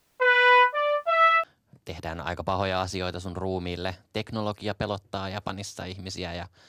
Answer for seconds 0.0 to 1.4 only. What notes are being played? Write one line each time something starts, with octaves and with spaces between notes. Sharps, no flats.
B4
D5
E5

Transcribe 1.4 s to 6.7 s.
tehdään aika pahoja asioita sun ruumiille. Teknologia pelottaa Japanissa ihmisiä ja